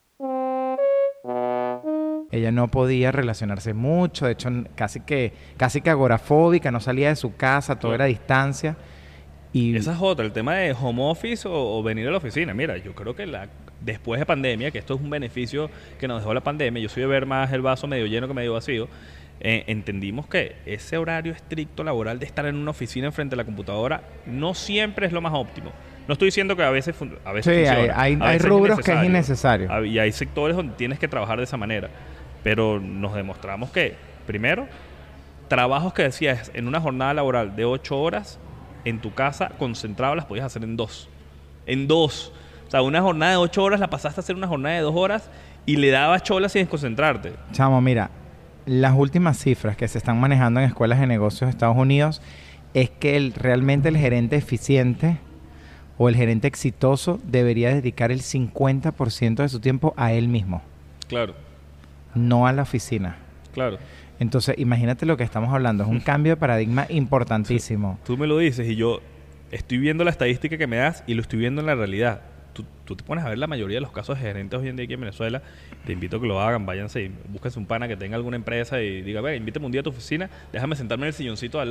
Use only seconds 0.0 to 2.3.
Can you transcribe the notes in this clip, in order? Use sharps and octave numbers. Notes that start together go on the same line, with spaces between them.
C4
C#5
B2
D#4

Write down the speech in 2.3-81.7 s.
ella no podía relacionarse mucho, de hecho casi que casi que agorafóbica, no salía de su casa, todo era a distancia. Y Esa es otra, el tema de home office o, o venir a la oficina. Mira, yo creo que la, después de pandemia, que esto es un beneficio que nos dejó la pandemia, yo soy de ver más el vaso medio lleno que medio vacío, eh, entendimos que ese horario estricto laboral de estar en una oficina enfrente a la computadora no siempre es lo más óptimo. No estoy diciendo que a veces, a veces Sí, hay- funciona, hay- a hay rubros que es innecesario. Y hay sectores donde tienes que trabajar de esa manera. Pero nos demostramos que, primero, trabajos que decías en una jornada laboral de 8 horas, en tu casa, concentrado, las podías hacer en dos. En dos. O sea, una jornada de 8 horas la pasaste a hacer una jornada de 2 horas y le dabas chola sin desconcentrarte. chamo, mira, las últimas cifras que se están manejando en escuelas de negocios de Estados Unidos es que el, realmente el gerente eficiente o el gerente exitoso debería dedicar el 50% de su tiempo a él mismo, Claro. no a la oficina. Claro. Entonces, imagínate lo que estamos hablando. Es un cambio de paradigma importantísimo. Tú me lo dices y yo estoy viendo la estadística que me das y lo estoy viendo en la realidad. Tú, tú te pones a ver la mayoría de los casos de gerentes hoy en día aquí en Venezuela. Te invito a que lo hagan, váyanse y búsquense un pana que tenga alguna empresa y diga, ve, invítame un día a tu oficina, déjame sentarme en el silloncito al